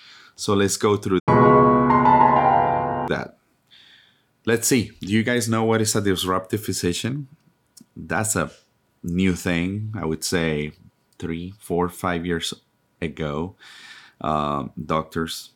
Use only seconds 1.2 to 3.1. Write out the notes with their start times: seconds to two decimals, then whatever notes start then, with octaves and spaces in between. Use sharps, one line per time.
1.28 C#2 B2 G#3 B5 C#6
1.90 A#5 C6
2.05 A5 B5
2.21 G#5 A#5
2.36 F5 G5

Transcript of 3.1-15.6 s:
that. Let's see. Do you guys know what is a disruptive physician? That's a new thing, I would say three, four, five years ago uh, doctors,